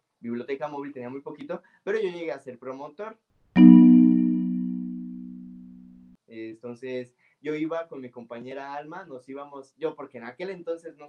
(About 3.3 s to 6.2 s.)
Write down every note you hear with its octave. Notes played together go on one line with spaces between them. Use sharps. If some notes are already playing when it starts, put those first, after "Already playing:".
F#3 B3 D#4